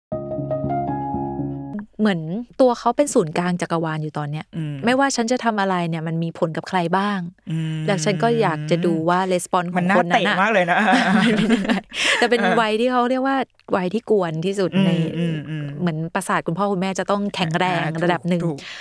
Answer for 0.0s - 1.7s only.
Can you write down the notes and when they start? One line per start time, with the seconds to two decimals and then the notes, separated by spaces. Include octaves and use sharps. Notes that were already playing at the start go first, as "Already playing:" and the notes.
0.12 C#2 D#5
0.31 D#5
0.38 C#3
0.51 D#5
0.63 C#2
0.69 F5
0.88 C#3 G#5
1.13 C#2
1.38 C#3